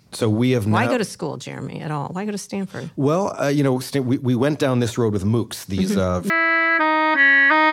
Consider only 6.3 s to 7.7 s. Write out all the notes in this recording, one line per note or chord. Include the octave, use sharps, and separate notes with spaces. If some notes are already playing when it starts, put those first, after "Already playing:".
Already playing: E4
D#4
C#4
D#4